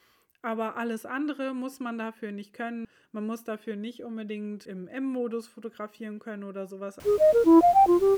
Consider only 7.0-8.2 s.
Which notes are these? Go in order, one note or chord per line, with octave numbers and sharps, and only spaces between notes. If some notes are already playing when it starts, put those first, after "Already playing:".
G#4
D#5
A#4
E4
F5
G5
F4
G4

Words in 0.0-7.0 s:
Aber alles andere muss man dafür nicht können. Man muss dafür nicht unbedingt im M-Modus fotografieren können oder sowas.